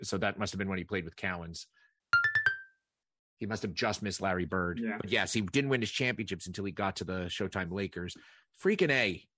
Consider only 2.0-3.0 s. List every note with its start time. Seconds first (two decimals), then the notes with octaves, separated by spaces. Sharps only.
2.13 F6
2.24 A6
2.35 A6
2.46 G6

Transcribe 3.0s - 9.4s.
He must have just missed Larry Bird. Yeah. But yes, he didn't win his championships until he got to the Showtime Lakers. Freaking A.